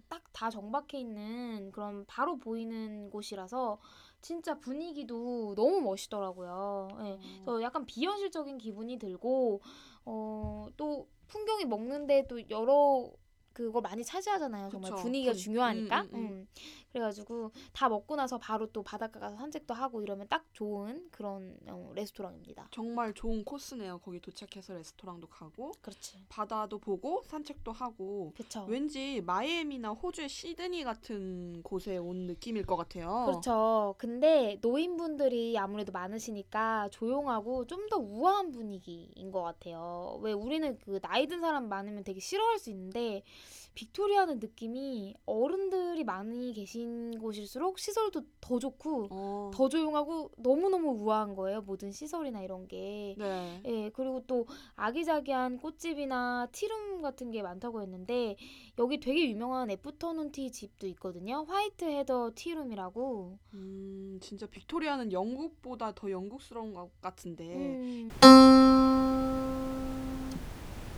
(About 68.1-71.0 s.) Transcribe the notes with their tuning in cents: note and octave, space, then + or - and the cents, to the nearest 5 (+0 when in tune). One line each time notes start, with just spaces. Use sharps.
C4 +10